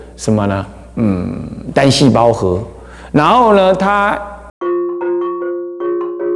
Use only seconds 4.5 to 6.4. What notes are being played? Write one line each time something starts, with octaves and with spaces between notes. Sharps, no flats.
F4 C5 C#6
C6
F4 C5 A#5
C#6
F4 C5
F4 G#4 C#5 C#6
C6
F4 G#4 C#5